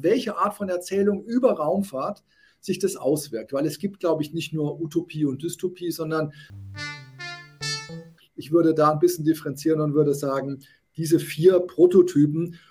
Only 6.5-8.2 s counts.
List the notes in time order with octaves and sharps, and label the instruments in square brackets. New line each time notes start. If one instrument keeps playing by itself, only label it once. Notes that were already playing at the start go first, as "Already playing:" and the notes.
Already playing: [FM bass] G2
[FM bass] D3 [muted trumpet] D4
[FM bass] C3
[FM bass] D3 [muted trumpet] F4
[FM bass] D3 [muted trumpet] A4
[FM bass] E3